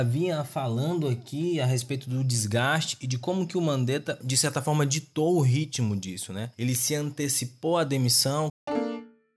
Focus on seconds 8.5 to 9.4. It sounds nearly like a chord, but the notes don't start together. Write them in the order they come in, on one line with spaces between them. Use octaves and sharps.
D4 A4 A#3